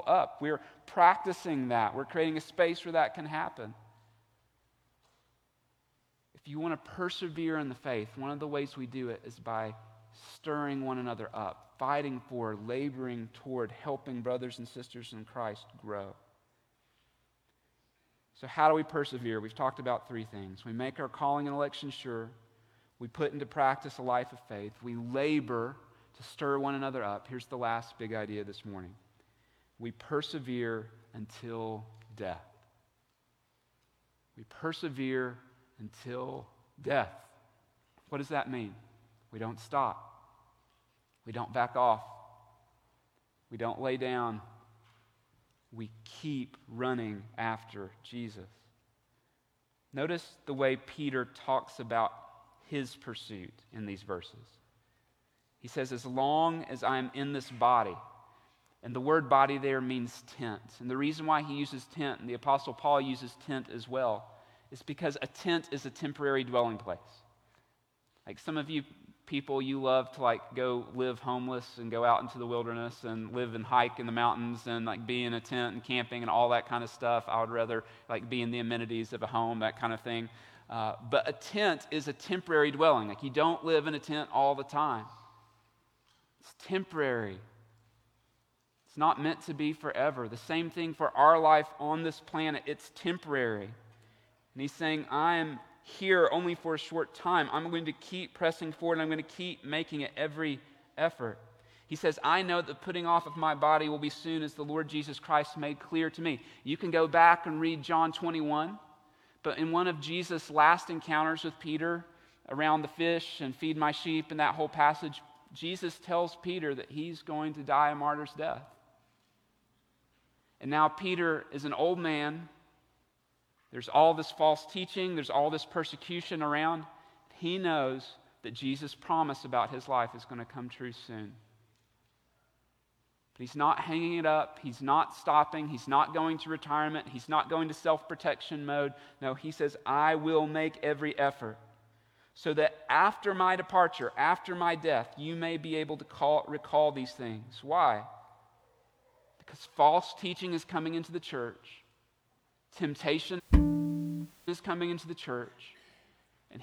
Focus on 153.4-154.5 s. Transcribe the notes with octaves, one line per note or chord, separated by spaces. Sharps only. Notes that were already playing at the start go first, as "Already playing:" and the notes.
E3 D4